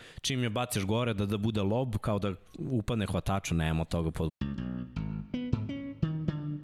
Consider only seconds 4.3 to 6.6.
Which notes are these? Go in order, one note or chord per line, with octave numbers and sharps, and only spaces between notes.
C#2
B1
G#1
B3
G#2
C#4
D#3
D3